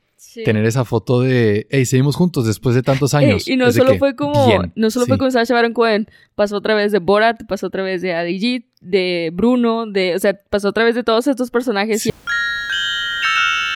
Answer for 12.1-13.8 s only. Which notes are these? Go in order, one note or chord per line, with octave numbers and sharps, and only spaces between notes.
F6 G#6 A#6
G6 G#6 F#7 G7
E6 G6 A6 C#7 E7 F7
F6 F#6 E7 F7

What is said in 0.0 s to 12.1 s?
Sí. Tener esa foto de, hey, seguimos juntos después de tantos Ey, años. y no solo que, fue como, bien, no solo fue sí. con Sacha Baron Cohen, pasó otra vez de Borat, pasó otra vez de Adijit, de Bruno, de, o sea, pasó otra vez de todos estos personajes Sí.